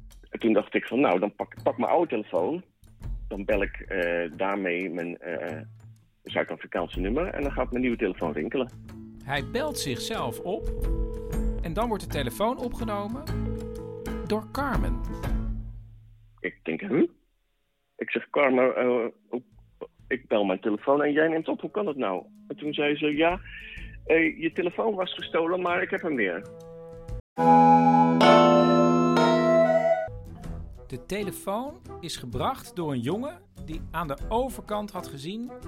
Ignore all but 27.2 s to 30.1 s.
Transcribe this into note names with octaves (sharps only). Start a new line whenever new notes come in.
E2 E4 B4 G#5
A3 F4 D5 F#5 E6
A#4 E5
F#5